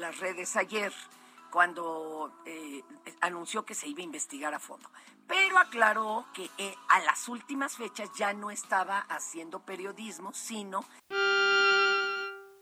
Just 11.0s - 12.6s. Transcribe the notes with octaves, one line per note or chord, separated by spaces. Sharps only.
G4 F6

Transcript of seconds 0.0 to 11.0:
las redes ayer cuando eh, anunció que se iba a investigar a fondo. Pero aclaró que eh, a las últimas fechas ya no estaba haciendo periodismo, sino